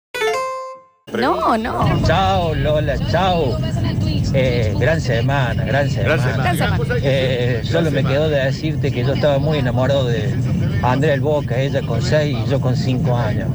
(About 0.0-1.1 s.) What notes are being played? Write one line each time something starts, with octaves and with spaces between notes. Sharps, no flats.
B4
A4
F5
C5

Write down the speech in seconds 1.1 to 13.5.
Pregunta. No, no. Chao, Lola, chao. Eh, gran semana, gran semana. Gran semana. Eh, solo me quedó de decirte que yo estaba muy enamorado de Andrea El Boca, ella con 6 y yo con 5 años.